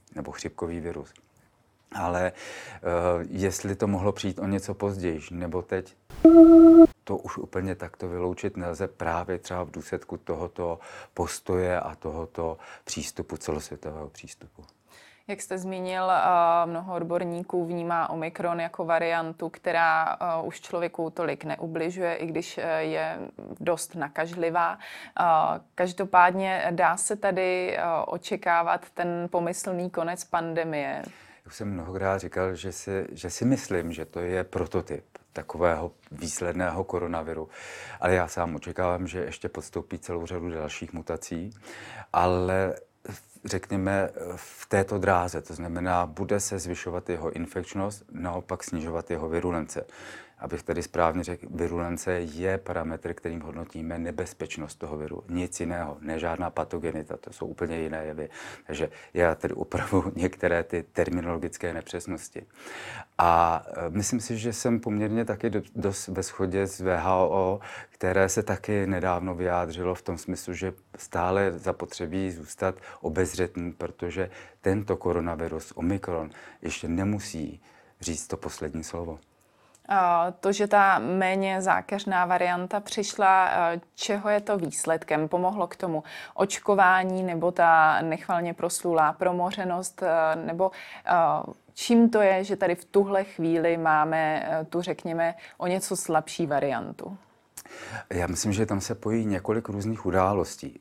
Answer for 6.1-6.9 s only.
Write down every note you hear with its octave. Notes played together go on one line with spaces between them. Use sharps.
E4